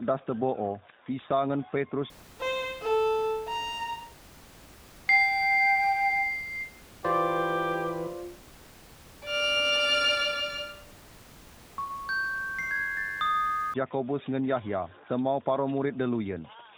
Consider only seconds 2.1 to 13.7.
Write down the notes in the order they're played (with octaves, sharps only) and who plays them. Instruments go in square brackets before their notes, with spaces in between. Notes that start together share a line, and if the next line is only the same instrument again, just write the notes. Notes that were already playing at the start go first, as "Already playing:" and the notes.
[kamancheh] C5
A4
A#5
[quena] G5 [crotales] C7
[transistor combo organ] E3 B4 [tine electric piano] F4 C5 D5 [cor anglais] G4
[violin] D5 F6
[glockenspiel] C#6
G6
C7
G#6
A6
D#6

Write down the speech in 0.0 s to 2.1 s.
das tebo'o, Isa dengan Petrus,